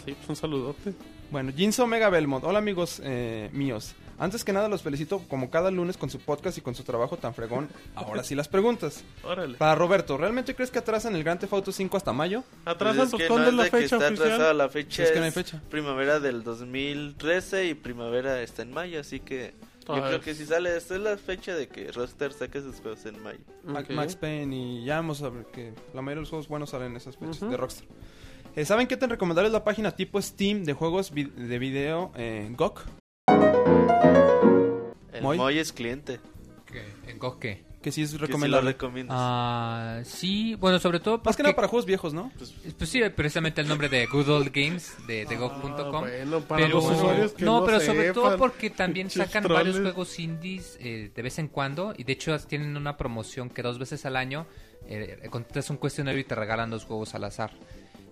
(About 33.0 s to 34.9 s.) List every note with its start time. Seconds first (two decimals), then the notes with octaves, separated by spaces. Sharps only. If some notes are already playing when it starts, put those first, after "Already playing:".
33.28 F#2 D#3 G#3 B3 F#5
33.41 D#5
33.54 B4
33.66 F2 F3 A#3 B4
33.88 F5
34.01 F2 F3 B3 D#5
34.15 C#5
34.28 B4
34.41 A#2 F#3 C#4 A#4